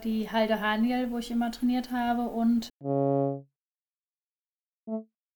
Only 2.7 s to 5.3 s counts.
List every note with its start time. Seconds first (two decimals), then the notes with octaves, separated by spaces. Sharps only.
2.84 C#3
4.87 A3